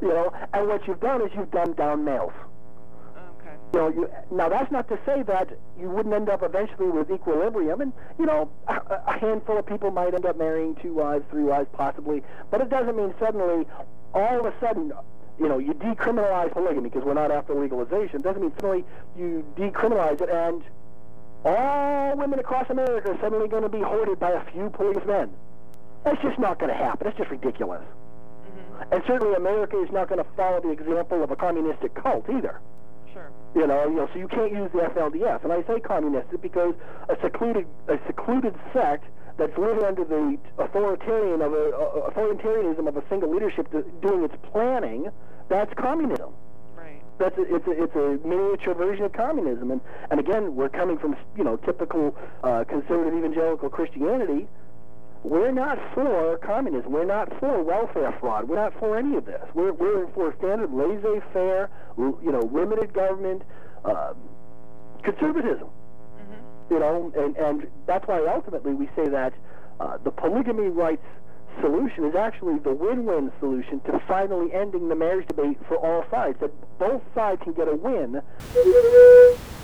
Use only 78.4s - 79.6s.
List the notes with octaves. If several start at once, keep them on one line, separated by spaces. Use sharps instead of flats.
B4
F#4
B4
A#4
B4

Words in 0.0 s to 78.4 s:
you know, and what you've done is you've dumbed down males. Okay. You know, you, now that's not to say that you wouldn't end up eventually with equilibrium, and you know, a, a handful of people might end up marrying two wives, three wives, possibly, but it doesn't mean suddenly, all of a sudden, you know, you decriminalize polygamy because we're not after legalization. It doesn't mean suddenly you decriminalize it and all women across America are suddenly going to be hoarded by a few polygamous men. That's just not going to happen. That's just ridiculous. And certainly America is not going to follow the example of a communistic cult either. Sure. You know, you know, so you can't use the FLDS. And I say communistic because a secluded, a secluded sect that's living under the authoritarian of a, uh, authoritarianism of a single leadership doing its planning, that's communism. Right. That's a, it's a, it's a miniature version of communism. And and again, we're coming from you know typical uh, conservative evangelical Christianity. We're not for communism. We're not for welfare fraud. We're not for any of this. We're, we're for standard laissez-faire, you know, limited government, um, conservatism. You know, and, and that's why ultimately we say that uh, the polygamy rights solution is actually the win-win solution to finally ending the marriage debate for all sides. That both sides can get a win